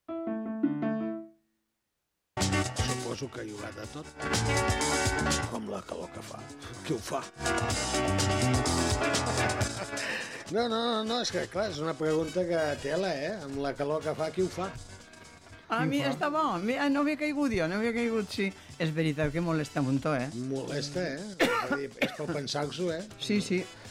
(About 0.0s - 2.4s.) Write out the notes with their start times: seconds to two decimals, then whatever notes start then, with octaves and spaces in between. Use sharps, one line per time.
0.08 E4
0.27 A3
0.45 A3
0.63 D3
0.82 A3
1.00 E4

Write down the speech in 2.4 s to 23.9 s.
Suposo que hi haurà de tot. Com la calor que fa. Qui ho fa? No, no, no, no, és que clar, és una pregunta que tela, eh? Amb la calor que fa, qui ho fa? Ah, mira, està bo. Mira, no havia caigut jo, no havia caigut, sí. És veritat que molesta un muntó, eh? Molesta, eh? És, a dir, és per pensar-s'ho, eh? Sí, sí.